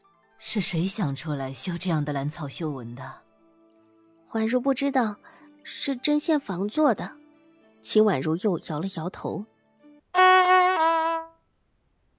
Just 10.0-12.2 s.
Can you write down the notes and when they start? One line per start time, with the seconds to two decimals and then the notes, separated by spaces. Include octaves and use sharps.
10.16 F#4
10.48 F#4
10.80 E4